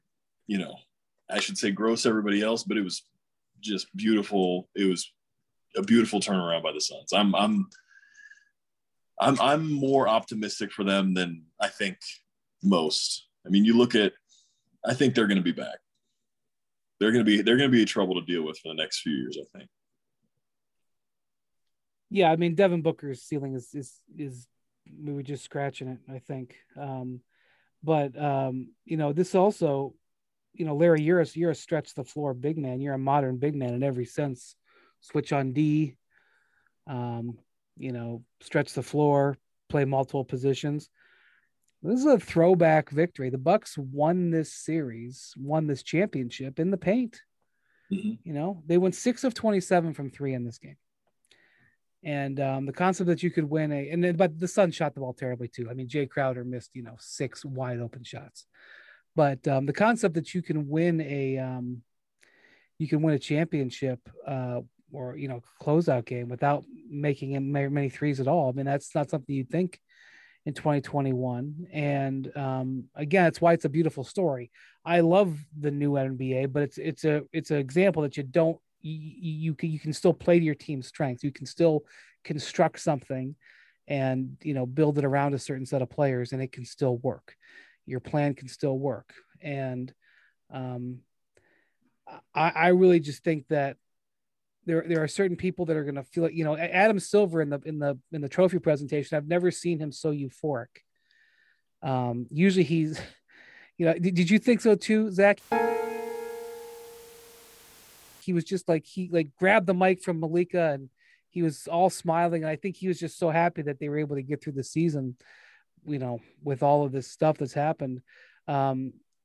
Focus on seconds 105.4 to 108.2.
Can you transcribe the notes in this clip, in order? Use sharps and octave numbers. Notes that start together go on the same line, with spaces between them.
A#3 A4 A#4 F5 G#5